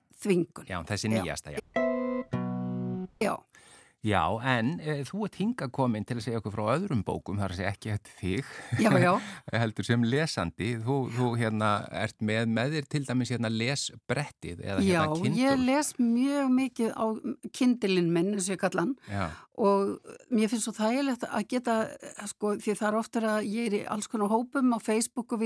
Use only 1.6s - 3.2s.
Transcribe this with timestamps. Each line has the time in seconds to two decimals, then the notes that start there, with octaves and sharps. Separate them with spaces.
1.76 B3 C5 E5
2.33 B2 F#3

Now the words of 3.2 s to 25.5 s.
Já, Já, en e, þú ert hinga komin til að segja okkur frá öðrum bókum, þar að segja ekki eftir þig. já, já. heldur sem lesandi, þú, þú hérna ert með með þér til dæmis hérna lesbrettið eða Já, hérna kindul. ég les mjög mikið á kindilinn minn, eins og ég kalla hann, Já, og mér finnst svo þægilegt að geta, sko, því það er oftar að ég er í alls konar hópum á Facebook og